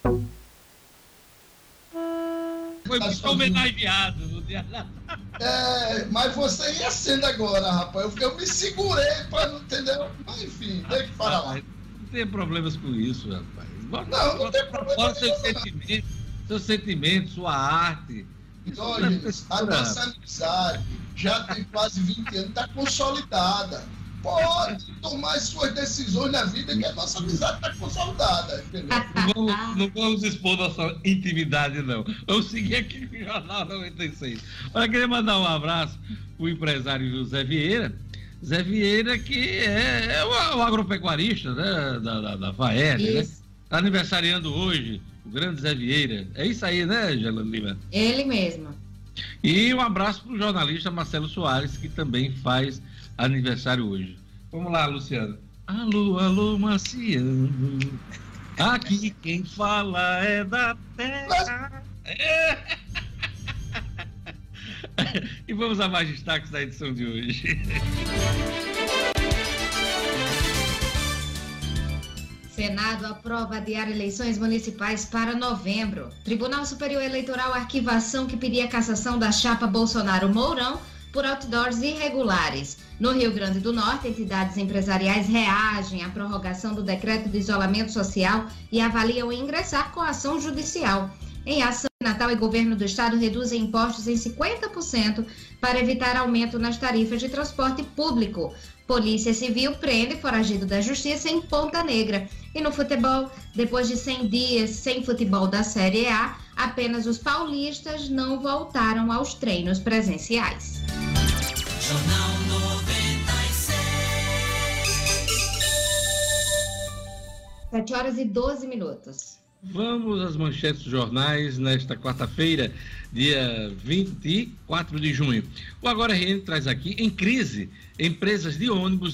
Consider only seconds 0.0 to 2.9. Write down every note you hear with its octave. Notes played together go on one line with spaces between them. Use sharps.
A1 B3 F#4
E4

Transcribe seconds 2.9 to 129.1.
foi tá muito homenageado no dia de Natal. É, mas você ia sendo agora, rapaz. Eu, eu me segurei para não entender. Mas enfim, tem que falar lá. Não tem problemas com isso, rapaz. Não, não tem problema. Seus sentimentos, seus sentimentos, sua arte. Diógenes, a nossa amizade já tem quase 20 anos, está consolidada. Pode tomar as suas decisões na vida, que a nossa amizade está consolidada. Entendeu? Não, vamos, não vamos expor nossa intimidade, não. Vamos seguir aqui no Jornal 96. Olha, queria mandar um abraço para o empresário José Vieira. Zé Vieira, que é, é o, o, agropecuarista né, da, da, da FAED, né? Está aniversariando hoje o grande Zé Vieira. É isso aí, né, Gelano Lima? Ele mesmo. E um abraço para o jornalista Marcelo Soares, que também faz aniversário hoje. Vamos lá, Luciano. Alô, alô, Marciano. Aqui quem fala é da terra. É. e vamos a mais destaques da edição de hoje. Senado aprova adiar eleições municipais para novembro. Tribunal Superior Eleitoral arquivação que pedia cassação da chapa Bolsonaro Mourão por outdoors irregulares. No Rio Grande do Norte, entidades empresariais reagem à prorrogação do decreto de isolamento social e avaliam ingressar com ação judicial. Em ação, Natal e governo do estado reduzem impostos em 50% para evitar aumento nas tarifas de transporte público. Polícia Civil prende foragido da Justiça em Ponta Negra. E no futebol, depois de 100 dias sem futebol da Série A, apenas os paulistas não voltaram aos treinos presenciais. Jornal 96. 7 horas e 12 minutos. Vamos às manchetes dos jornais nesta quarta-feira, dia 24 de junho. O Agora RN traz aqui, em crise, empresas de ônibus